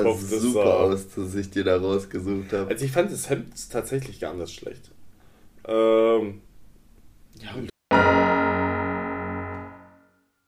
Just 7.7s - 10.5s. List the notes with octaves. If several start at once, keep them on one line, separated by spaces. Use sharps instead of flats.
F#1 A#5 F6